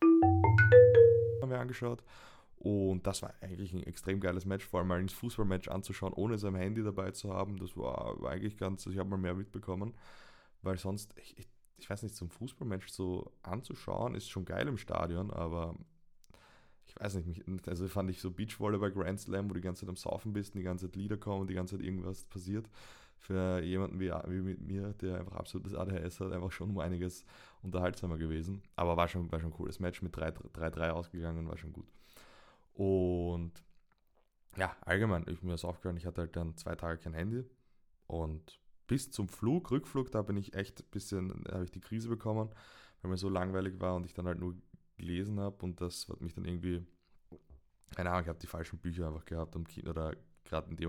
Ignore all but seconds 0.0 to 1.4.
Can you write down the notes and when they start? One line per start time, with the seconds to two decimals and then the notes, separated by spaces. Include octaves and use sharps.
0.02 E4
0.22 F#2
0.44 A2
0.58 F#6
0.72 B4
0.95 A#4